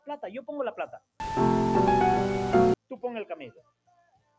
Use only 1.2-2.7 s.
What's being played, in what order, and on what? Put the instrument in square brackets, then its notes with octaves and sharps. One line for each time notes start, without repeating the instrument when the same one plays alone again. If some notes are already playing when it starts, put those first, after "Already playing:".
Already playing: [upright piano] A5
C3 F3 A3
B2 G3 A5
G#5
F#5
B2 G3
B2 F#3 A3 F5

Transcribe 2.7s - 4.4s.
tú pon el camello.